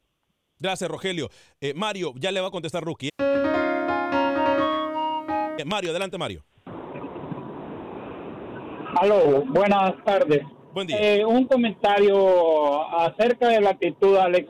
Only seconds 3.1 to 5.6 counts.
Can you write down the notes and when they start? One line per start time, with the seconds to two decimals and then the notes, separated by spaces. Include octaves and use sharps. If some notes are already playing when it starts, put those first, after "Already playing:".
3.19 C#4 C#5
3.35 C#4
3.44 D#4
3.54 F4 F5
3.88 F4 G#5
4.12 C#4 A#5
4.35 D#4 A#5
4.46 C#4
4.58 D#4 C#6
4.94 A#5
5.28 D#4 G#5